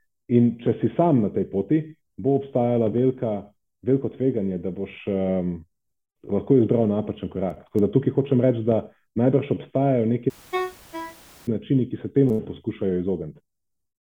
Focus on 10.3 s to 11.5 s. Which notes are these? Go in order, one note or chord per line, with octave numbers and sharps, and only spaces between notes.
F#4
E4